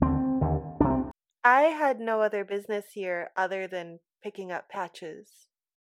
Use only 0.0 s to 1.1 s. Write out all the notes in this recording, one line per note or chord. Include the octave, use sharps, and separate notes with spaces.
D#2 D3 C4
D#2 D3
C2 C3 D4
C4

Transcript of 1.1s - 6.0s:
I had no other business here other than picking up patches.